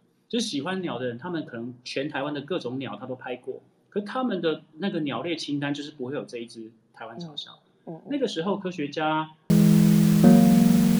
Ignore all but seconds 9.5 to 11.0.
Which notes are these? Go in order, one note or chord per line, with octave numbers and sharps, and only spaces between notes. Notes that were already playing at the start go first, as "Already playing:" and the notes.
Already playing: E3 G#3
F#3 A#3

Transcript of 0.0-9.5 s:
就是喜欢鸟的人，他们可能全台湾的各种鸟他都拍过，可他们的那个鸟类清单就是不会有这一只台湾草鸮。嗯，嗯，那个时候科学家